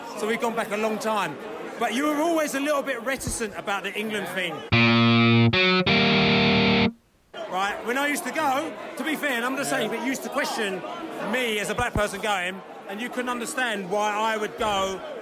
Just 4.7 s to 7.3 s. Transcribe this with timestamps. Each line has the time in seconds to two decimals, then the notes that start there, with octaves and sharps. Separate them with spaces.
4.73 A#2
5.53 F#3
5.87 G3 A#3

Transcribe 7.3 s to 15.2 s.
right? When I used to go, to be fair, and I'm just saying, but you used to question me as a black person going, and you couldn't understand why I would go